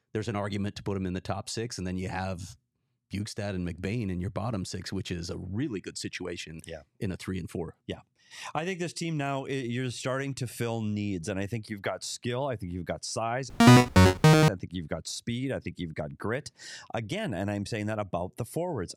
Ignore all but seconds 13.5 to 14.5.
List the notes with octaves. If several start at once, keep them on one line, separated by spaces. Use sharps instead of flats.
A#3
B2 B3
F#2 F#3
D#3